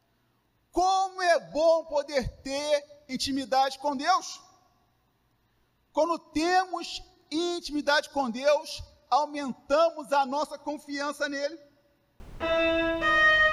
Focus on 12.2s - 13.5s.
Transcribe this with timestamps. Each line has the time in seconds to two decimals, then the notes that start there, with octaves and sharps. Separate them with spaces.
12.41 E4
13.01 D#5